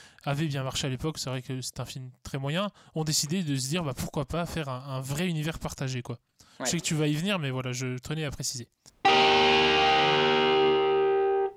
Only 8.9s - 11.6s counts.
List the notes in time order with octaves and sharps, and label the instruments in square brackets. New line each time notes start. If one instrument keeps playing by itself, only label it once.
[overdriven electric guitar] G4 A#4